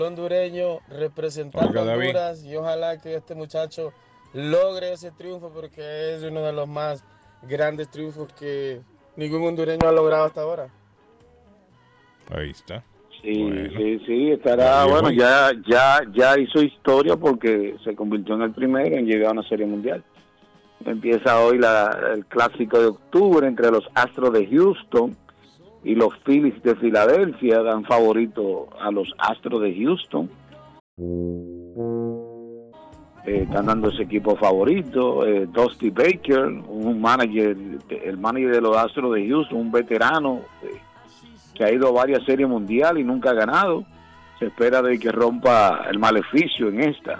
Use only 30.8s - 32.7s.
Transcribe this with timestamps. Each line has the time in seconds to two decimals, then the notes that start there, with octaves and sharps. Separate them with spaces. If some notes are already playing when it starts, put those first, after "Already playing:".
30.99 F2
31.76 A#2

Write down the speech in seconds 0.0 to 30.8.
hondureño representando a David. Honduras y ojalá que este muchacho logre ese triunfo porque es uno de los más grandes triunfos que ningún hondureño ha logrado hasta ahora. Ahí está. Sí, Bueno. sí, sí, estará, bueno, ya, ya, ya hizo historia porque se convirtió en el primero en llegar a una serie mundial. Empieza hoy la- el clásico de octubre entre los Astros de Houston y los Phillies de Filadelfia. Dan favorito a los Astros de Houston.